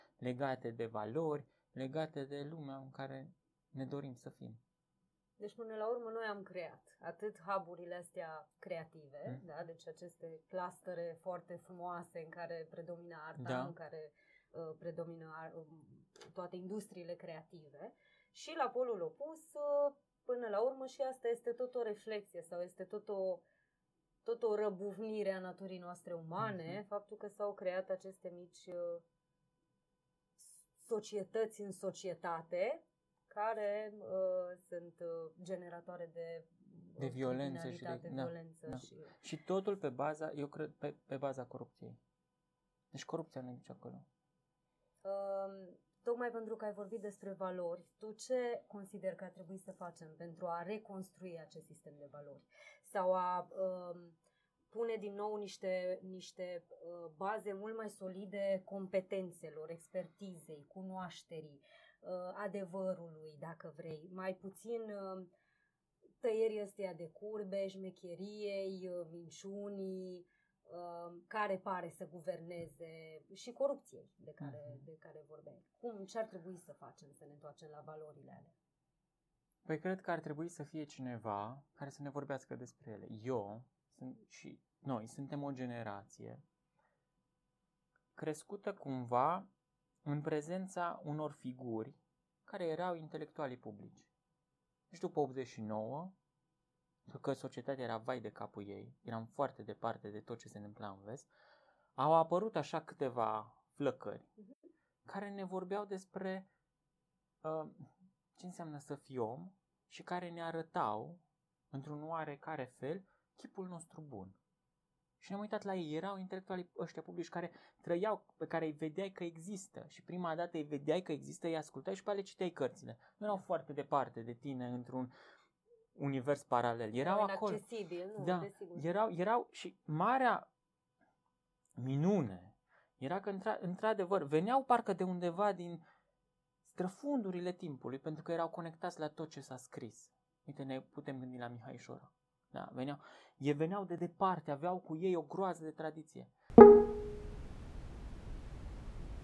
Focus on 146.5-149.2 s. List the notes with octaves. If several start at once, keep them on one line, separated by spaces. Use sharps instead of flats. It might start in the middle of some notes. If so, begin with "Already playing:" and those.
A#3 G#4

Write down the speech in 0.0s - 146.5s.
legate de valori, legate de lumea în care ne dorim să fim. Deci până la urmă noi am creat atât hub astea creative, mm. da? deci aceste clustere foarte frumoase în care predomină arta, da. în care uh, predomină uh, toate industriile creative, și la polul opus, uh, până la urmă, și asta este tot o reflexie sau este tot o, tot o răbuvnire a naturii noastre umane, mm-hmm. faptul că s-au creat aceste mici uh, societăți în societate care uh, sunt uh, generatoare de uh, de violență și de, de da, violență da. și și totul pe baza, eu cred pe, pe baza corupției. Deci corupția ne duce acolo. Uh, Tocmai pentru că ai vorbit despre valori, tu ce consider că ar trebui să facem pentru a reconstrui acest sistem de valori? Sau a uh, pune din nou niște, niște uh, baze mult mai solide competențelor, expertizei, cunoașterii, uh, adevărului, dacă vrei, mai puțin uh, tăierii ăsteia de curbe, șmecheriei, uh, minciunii, Uh, care pare să guverneze și corupției de care, uh-huh. de care vorbeai. Cum, ce ar trebui să facem să ne întoarcem la valorile alea? Păi cred că ar trebui să fie cineva care să ne vorbească despre ele. Eu sunt, și noi suntem o generație crescută cumva în prezența unor figuri care erau intelectualii publici. Deci după 89 că societatea era vai de capul ei, eram foarte departe de tot ce se întâmpla în vest, au apărut așa câteva flăcări. care ne vorbeau despre uh, ce înseamnă să fii om și care ne arătau, într-un oarecare fel, chipul nostru bun. Și ne-am uitat la ei. Erau intelectualii ăștia publici care trăiau, pe care îi vedeai că există. Și prima dată îi vedeai că există, îi ascultai și pe ale citeai cărțile. Nu erau foarte departe de tine într-un univers paralel. Erau acolo. nu, da, desigur. erau, erau și marea minune era că într- într-adevăr veneau parcă de undeva din străfundurile timpului pentru că erau conectați la tot ce s-a scris. Uite, ne putem gândi la Mihai Șora. Da, veneau, e veneau de departe, aveau cu ei o groază de tradiție.